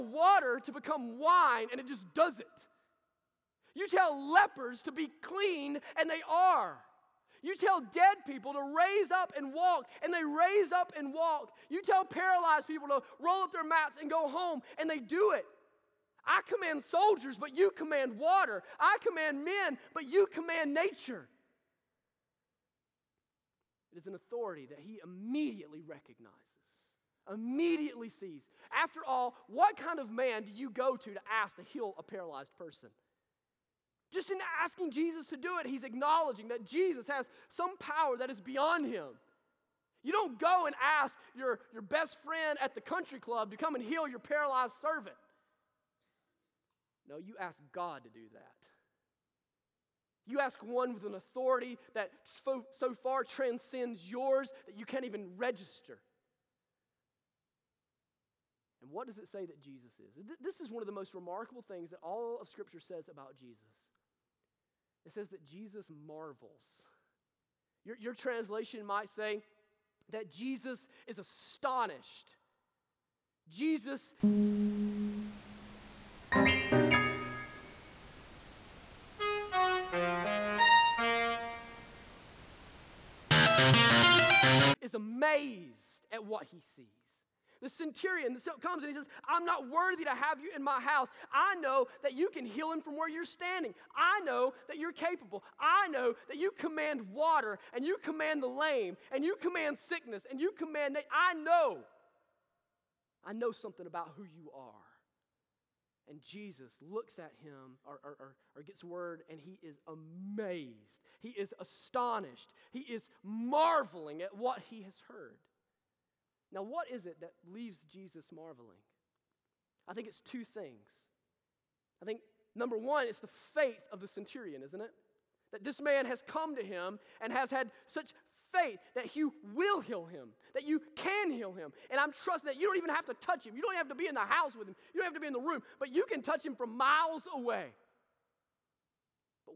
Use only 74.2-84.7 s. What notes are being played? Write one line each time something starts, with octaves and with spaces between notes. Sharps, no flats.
G#3
A1 G3 C4 C6 A#6
A#6 C7 D7 E7 F7 G7
B2 D4 D#4 G4
D#6 G#6 A6 C7 C#7 F7
G#4
F#4
F3
G#3
A#5
A#3
D#2
E5
C3
A#3
A#2
F4
E5
G5
C3
C#3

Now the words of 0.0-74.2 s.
water to become wine, and it just does it. You tell lepers to be clean, and they are. You tell dead people to raise up and walk, and they raise up and walk. You tell paralyzed people to roll up their mats and go home, and they do it. I command soldiers, but you command water. I command men, but you command nature. It is an authority that he immediately recognizes, immediately sees. After all, what kind of man do you go to to ask to heal a paralyzed person? Just in asking Jesus to do it, he's acknowledging that Jesus has some power that is beyond him. You don't go and ask your, your best friend at the country club to come and heal your paralyzed servant. No, you ask God to do that. You ask one with an authority that so, so far transcends yours that you can't even register. And what does it say that Jesus is? This is one of the most remarkable things that all of Scripture says about Jesus. It says that Jesus marvels. Your, your translation might say that Jesus is astonished. Jesus